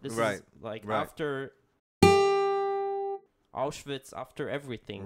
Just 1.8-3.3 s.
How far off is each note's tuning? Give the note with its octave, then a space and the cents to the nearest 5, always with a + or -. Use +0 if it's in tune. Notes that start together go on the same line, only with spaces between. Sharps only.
G4 +15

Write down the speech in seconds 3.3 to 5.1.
Auschwitz, after everything.